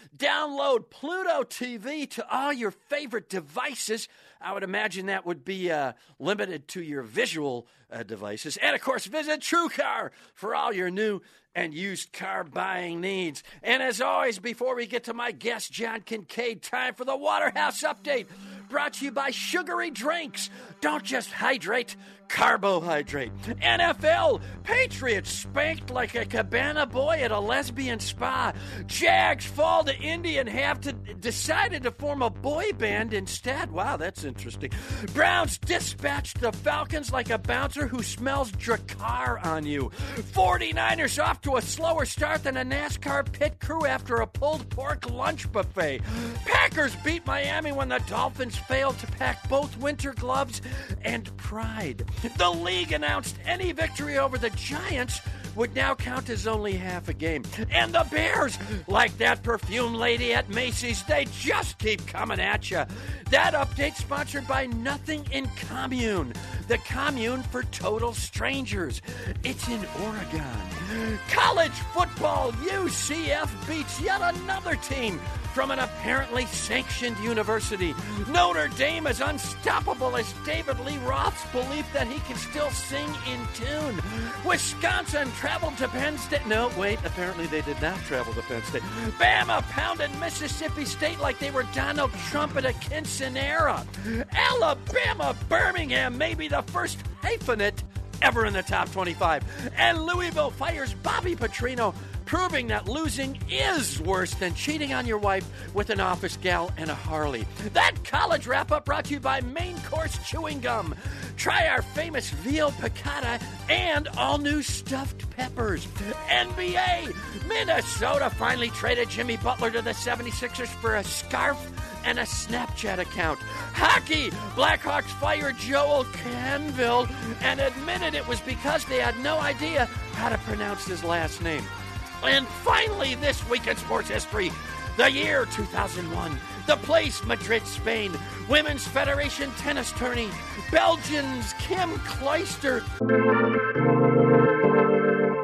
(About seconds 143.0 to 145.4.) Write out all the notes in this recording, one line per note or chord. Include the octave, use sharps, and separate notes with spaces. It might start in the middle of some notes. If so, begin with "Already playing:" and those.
Already playing: A#2 A3 C4
A4 C5
A#4 D5
A4 C5
C3 D#3 A#3 A4 C5
D3 G3 A#3